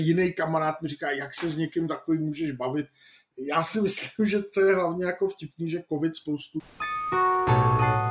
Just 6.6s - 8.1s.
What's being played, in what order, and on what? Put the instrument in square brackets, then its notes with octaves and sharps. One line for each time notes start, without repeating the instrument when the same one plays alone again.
[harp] D#6 A6 C#7
F#4 A#4 C#6
B1 A2 G4 A4 C#5 A5
D#5 F#5 A5 C7